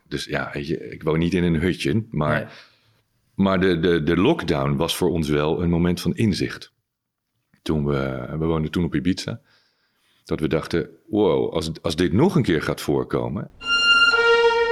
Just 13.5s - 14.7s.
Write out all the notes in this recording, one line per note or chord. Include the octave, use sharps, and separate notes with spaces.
F6
A#4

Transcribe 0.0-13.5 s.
Dus ja, je, ik woon niet in een hutje, maar, nee. maar de, de, de lockdown was voor ons wel een moment van inzicht. Toen we, we woonden toen op Ibiza. Dat we dachten, wow, als, als dit nog een keer gaat voorkomen...